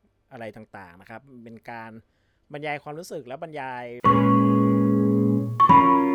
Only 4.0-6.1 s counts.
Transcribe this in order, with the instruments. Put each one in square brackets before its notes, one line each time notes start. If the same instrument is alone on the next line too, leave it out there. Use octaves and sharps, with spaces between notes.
[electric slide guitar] A#2 G#3 C#4 G#4 B4 [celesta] C#6
[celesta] C#6
[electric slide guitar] F#3 C#4 F4 A#4 [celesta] B5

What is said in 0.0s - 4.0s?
อะไรต่างๆนะครับ เป็นการบรรยายความรู้สึกและบรรยาย